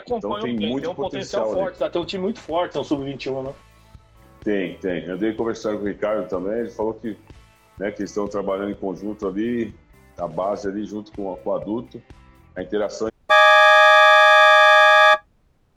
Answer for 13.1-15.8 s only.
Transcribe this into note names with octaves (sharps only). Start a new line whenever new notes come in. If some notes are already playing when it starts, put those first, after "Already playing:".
D#5 G#5 D6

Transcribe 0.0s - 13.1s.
acompanha Então tem tem, muito tem um potencial, potencial forte, tá? Tem um time muito forte, é um sub-21, né? Tem, tem. Eu andei conversando com o Ricardo também, ele falou que, né, que eles estão trabalhando em conjunto ali, a base ali junto com, com o adulto. A interação